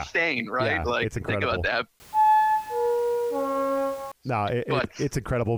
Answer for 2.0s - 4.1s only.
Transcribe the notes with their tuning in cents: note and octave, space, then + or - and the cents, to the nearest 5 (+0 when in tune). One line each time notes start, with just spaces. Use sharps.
A5 -35
A#4 +40
C#4 -25